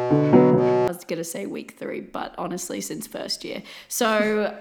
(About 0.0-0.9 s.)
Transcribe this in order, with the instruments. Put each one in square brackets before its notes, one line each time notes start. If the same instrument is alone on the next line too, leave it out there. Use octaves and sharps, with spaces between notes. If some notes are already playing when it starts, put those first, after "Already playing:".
Already playing: [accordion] B2
[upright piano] D3
F#3 B3
[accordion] B2 [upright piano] F#3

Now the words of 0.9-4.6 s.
was gonna say week three, but honestly, since first year. So